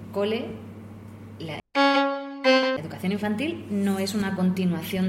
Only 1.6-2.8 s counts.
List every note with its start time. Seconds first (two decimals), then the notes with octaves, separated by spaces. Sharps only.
1.75 C#4
2.44 C4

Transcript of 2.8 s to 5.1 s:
educación infantil no es una continuación